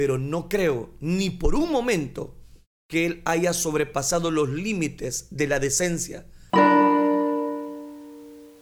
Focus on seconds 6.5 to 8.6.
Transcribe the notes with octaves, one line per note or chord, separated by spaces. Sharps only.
D4 A#4 B5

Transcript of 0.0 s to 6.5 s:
Pero no creo ni por un momento que Él haya sobrepasado los límites de la decencia.